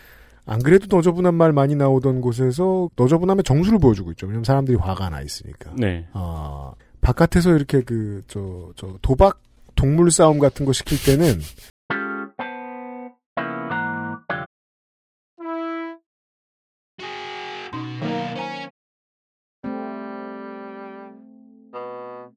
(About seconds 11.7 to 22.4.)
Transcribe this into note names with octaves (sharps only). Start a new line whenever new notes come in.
G#3 C#4 F4 G4 A4
B3 C5 A5
C#3 F3 A#3 B3 C#4 E4
G#2 E3 A#3 C5 F#5 A#5
C2 F2 D3 F4 G4 C#5
E4
F#4 G#4
B2 C#4 D#4 C6
B2 D#3 F#3 A#3 A#4
C#4 C5 G#5 A#5
G3 A3 C4
B2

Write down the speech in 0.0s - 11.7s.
안 그래도 너저분한 말 많이 나오던 곳에서 너저분함의 정수를 보여주고 있죠. 왜냐면 사람들이 화가 나 있으니까. 네. 아, 바깥에서 이렇게 그, 저, 저, 도박 동물 싸움 같은 거 시킬 때는